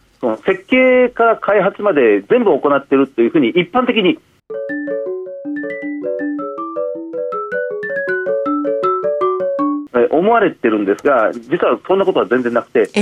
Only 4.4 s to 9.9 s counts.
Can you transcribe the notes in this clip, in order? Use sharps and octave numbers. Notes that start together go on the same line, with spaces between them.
A4 C#5
D4 A6
A4 C#5
F#4
C#5
D4
A6
A4 C#5
B6
D4 B6
F#4 B4 D5
D4 A6
G#4 C#5 E6
E4 D6
B4 D5
E4
B4 D5
G#4 E6
B4 D5 F#6
G#4
A6
C#5
G#6
F#4 F#6
A4 C#5
D4 E6
A4 C#5
F#4 E6
A4 D5
F#4 D6
C#5
D4 C#6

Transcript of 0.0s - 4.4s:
その設計から開発まで全部行っているというふうに一般的に